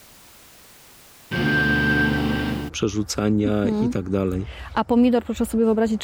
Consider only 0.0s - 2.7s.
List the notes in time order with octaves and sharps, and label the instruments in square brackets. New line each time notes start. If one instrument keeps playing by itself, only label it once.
[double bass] D2 [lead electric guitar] B2 F3 [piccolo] G6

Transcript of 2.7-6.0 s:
przerzucania i tak dalej. A pomidor, proszę sobie wyobrazić,